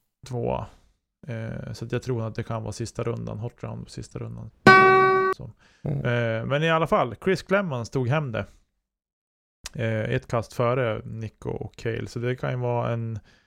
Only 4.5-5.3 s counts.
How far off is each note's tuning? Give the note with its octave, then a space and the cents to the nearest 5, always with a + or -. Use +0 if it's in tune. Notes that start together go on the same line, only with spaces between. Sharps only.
F#4 +45